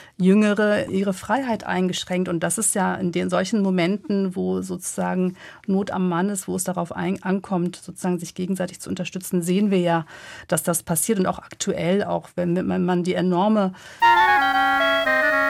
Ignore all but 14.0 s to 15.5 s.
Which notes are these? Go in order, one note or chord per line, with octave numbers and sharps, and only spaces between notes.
F4 A#5
F#4 A5
G#5
C#4 G5
C#4 G5
E5
C4 D#5
D4
C#4